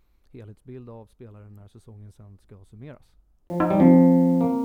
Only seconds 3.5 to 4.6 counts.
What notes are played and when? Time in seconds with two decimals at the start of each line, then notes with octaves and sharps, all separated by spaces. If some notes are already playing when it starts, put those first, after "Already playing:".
Already playing: F3
3.60 D#4
3.70 G3
3.80 F3 C4
4.41 A#3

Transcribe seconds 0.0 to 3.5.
helhetsbild av spelaren när säsongen sen ska summeras.